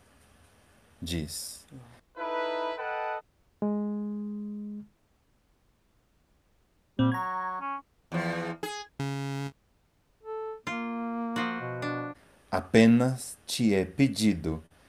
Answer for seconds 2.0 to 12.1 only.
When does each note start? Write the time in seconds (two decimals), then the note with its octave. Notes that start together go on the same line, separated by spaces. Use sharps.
2.17 D#4 E4 A4 B4
2.77 A4 B4 D#5 F#5 G5 A5
3.62 G#3
6.99 A#2 G3 C4
7.12 F#3 A#5 G#6
7.60 C#4
8.12 E2 F3
8.63 G#4
8.99 C#3
10.23 A4
10.67 A#3 F4
11.36 F3 F4 F#4
11.61 B2
11.82 D4